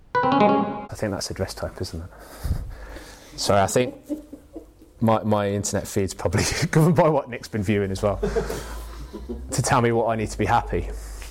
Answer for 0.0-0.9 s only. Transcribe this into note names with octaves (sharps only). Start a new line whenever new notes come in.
B4
C4
C#4
G#3
C#4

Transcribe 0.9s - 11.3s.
I think that's a dress type, isn't it? Sorry, I think my, my internet feed's probably governed by what Nick's been viewing as well to tell me what I need to be happy.